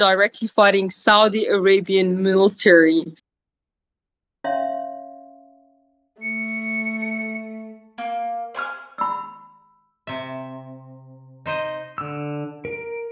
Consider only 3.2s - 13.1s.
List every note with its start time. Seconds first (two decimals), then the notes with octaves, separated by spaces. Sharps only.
4.44 C#4 C#5 E5 F5 C6
6.22 A3 C#7
7.98 A#3
8.55 C5 G#5 C#6 F6
8.98 B5 E6
10.07 C3 E5
11.46 D#4 C5 D#5
11.98 D3 E6
12.65 A#4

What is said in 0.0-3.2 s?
directly fighting Saudi Arabian military.